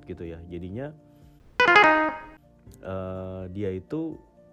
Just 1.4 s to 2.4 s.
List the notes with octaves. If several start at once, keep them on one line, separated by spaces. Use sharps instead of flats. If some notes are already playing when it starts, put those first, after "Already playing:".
B4
F4
G#4
D#4